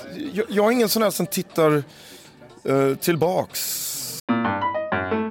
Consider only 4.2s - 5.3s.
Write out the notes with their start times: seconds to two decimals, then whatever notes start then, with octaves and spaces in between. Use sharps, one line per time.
4.29 A#2
4.44 G2
4.61 B5
4.74 D#5
4.92 F#2
5.11 A3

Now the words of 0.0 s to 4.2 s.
jag, jag är ingen sån här som tittar eh, tillbaks